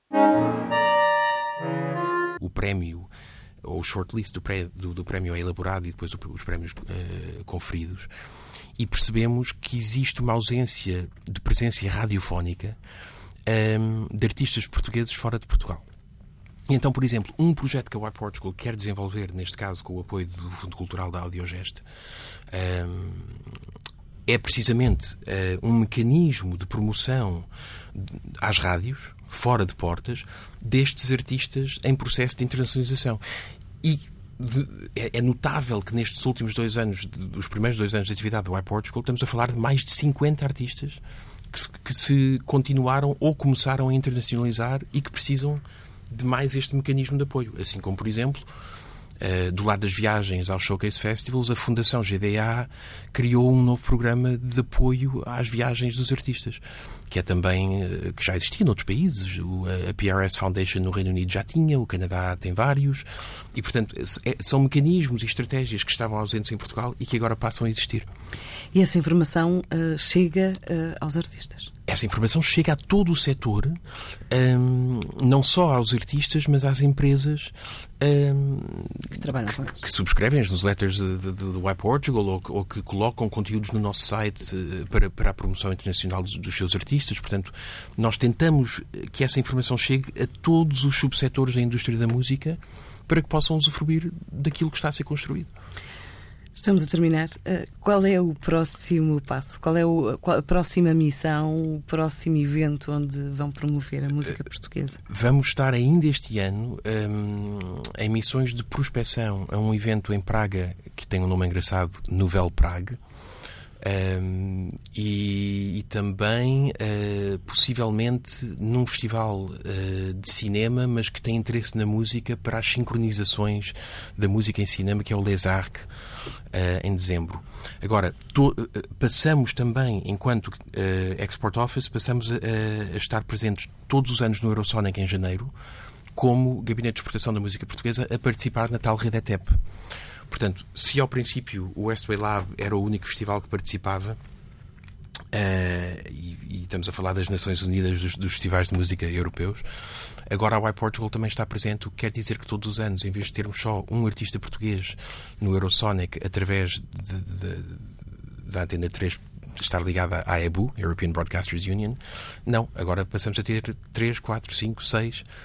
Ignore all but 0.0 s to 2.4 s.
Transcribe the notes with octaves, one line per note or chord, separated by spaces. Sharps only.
G#3 C#4 D#4
F2 A#2
D5 A#5
C#3 E3
F4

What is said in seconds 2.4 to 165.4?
o prémio ou shortlist do, pré, do, do, prémio é elaborado e depois os prémios uh, conferidos e percebemos que existe uma ausência de presença radiofónica um, de artistas portugueses fora de Portugal. E então, por exemplo, um projeto que a White Portugal quer desenvolver, neste caso com o apoio do Fundo Cultural da Audiogest, um, é precisamente uh, um mecanismo de promoção às rádios, fora de portas, destes artistas em processo de internacionalização. E de, é, é, notável que nestes últimos dois anos, dos primeiros dois anos de atividade do iPortugal, estamos a falar de mais de 50 artistas que se, que se continuaram ou começaram a internacionalizar e que precisam de mais este mecanismo de apoio. Assim como, por exemplo, Uh, do lado das viagens aos Showcase Festivals, a Fundação GDA criou um novo programa de apoio às viagens dos artistas, que é também, uh, que já existia noutros países. O, a PRS Foundation no Reino Unido já tinha, o Canadá tem vários, e portanto é, são mecanismos e estratégias que estavam ausentes em Portugal e que agora passam a existir. E essa informação uh, chega aos artistas? essa informação chega a todo o setor, um, não só aos artistas, mas às empresas um, que subscrevem as newsletters do Why Portugal ou, ou, que colocam conteúdos no nosso site uh, para, para a promoção internacional dos, dos, seus artistas. Portanto, nós tentamos que essa informação chegue a todos os subsetores da indústria da música para que possam usufruir daquilo que está a ser construído. Estamos a terminar. Uh, qual é o próximo passo? Qual é o, qual, a próxima missão, o próximo evento onde vão promover a música portuguesa? Vamos estar ainda este ano um, em missões de prospecção a um evento em Praga que tem um nome engraçado, Nouvelle Prague. Um, e, e, também uh, possivelmente num festival uh, de cinema, mas que tem interesse na música para as sincronizações da música em cinema, que é o Les Arcs, uh, em dezembro. Agora, to, passamos também, enquanto Export Office, passamos a, a estar presentes todos os anos no Eurosonic em janeiro, como Gabinete de Exportação da Música Portuguesa, a participar na tal rede ETEP. Portanto, se ao princípio o Westway Lab era o único festival que participava, uh, e, e, estamos a falar das Nações Unidas dos, dos, festivais de música europeus, agora a Y Portugal também está presente, o que quer dizer que todos os anos, em vez de termos só um artista português no Eurosonic através de, de, da Antena 3 estar ligada à EBU, European Broadcasters Union. Não, agora passamos a ter 3, 4, 5, 6,